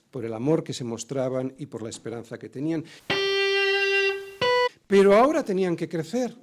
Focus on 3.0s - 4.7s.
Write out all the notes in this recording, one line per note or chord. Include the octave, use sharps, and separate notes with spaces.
G4
B4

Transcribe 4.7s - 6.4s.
Pero ahora tenían que crecer.